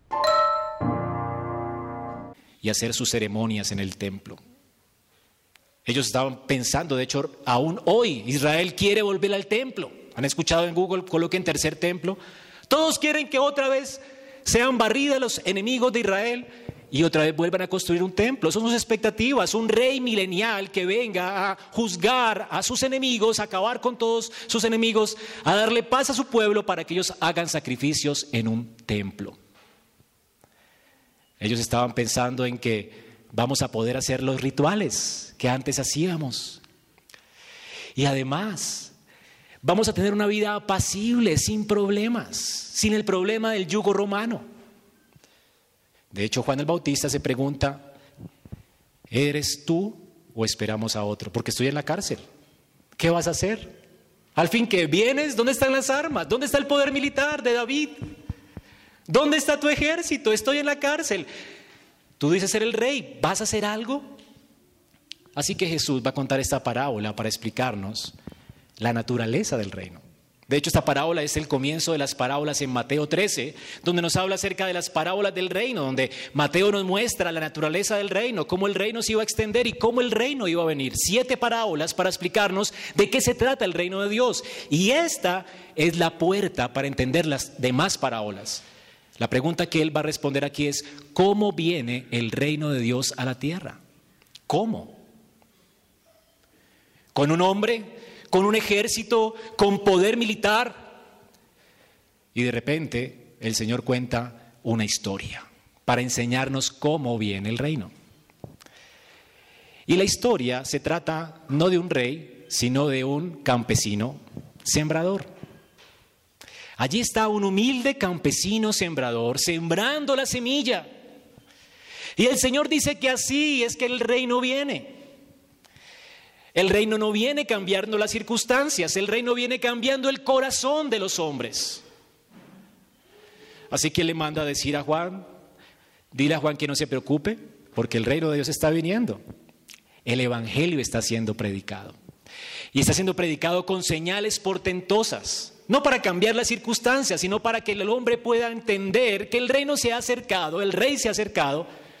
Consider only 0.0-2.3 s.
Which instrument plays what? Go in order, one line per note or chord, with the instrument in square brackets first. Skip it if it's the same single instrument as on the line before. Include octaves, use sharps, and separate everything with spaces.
[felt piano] D5 A5 C6
[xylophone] D#5 E6
[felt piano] F2 A#2 D3